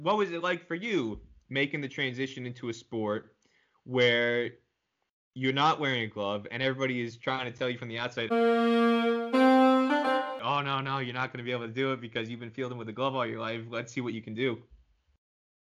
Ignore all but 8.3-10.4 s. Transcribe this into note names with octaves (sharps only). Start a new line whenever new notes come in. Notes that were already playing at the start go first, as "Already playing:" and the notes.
Already playing: A#3
C4
D4
C4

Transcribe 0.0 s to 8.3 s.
What was it like for you making the transition into a sport where you're not wearing a glove and everybody is trying to tell you from the outside,